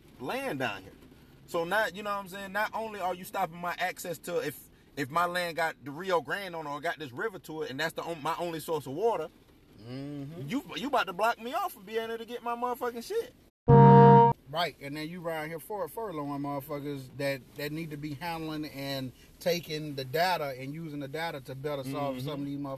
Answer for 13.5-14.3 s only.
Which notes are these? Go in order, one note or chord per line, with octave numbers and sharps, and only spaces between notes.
C#3 G3 A#3